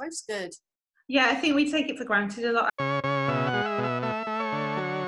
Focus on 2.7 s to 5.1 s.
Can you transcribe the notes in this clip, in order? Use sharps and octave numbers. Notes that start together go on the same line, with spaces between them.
C#3 C#5
C#3 C#5
B2 E5
F#5
G#3
E5
B2
E5
A3 E5
A3
C#5
D3
F#3